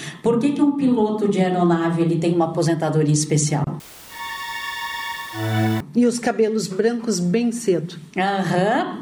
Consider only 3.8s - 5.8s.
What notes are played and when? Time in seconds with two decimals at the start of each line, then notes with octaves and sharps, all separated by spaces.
4.05 A#5 C#6 A6
5.28 A2 E4 F#5 A6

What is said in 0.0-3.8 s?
Por que, que um piloto de aeronave ele tem uma aposentadoria especial?